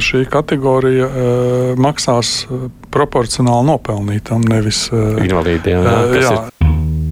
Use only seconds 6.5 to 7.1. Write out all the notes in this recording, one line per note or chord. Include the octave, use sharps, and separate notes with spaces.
D#2